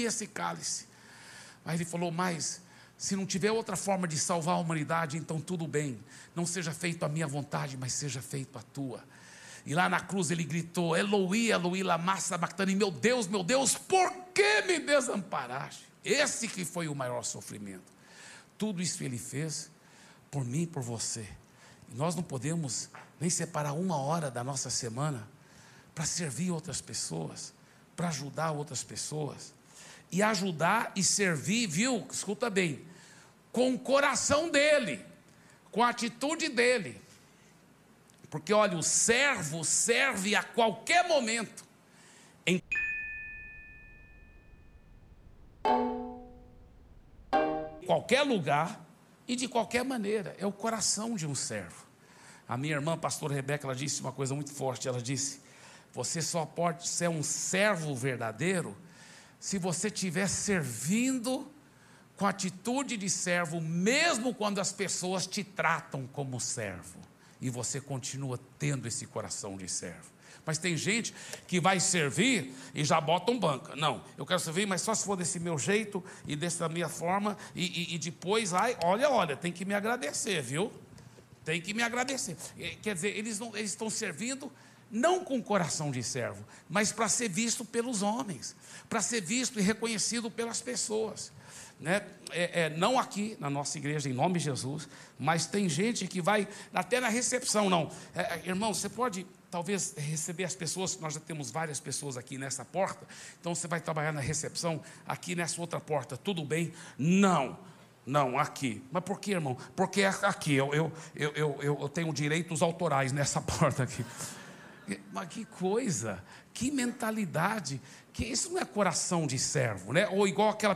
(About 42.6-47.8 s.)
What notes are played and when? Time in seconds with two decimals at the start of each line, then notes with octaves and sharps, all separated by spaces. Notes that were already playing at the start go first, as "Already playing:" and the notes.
42.72 A6 D#7
45.65 B3 A4
47.33 D#3 G4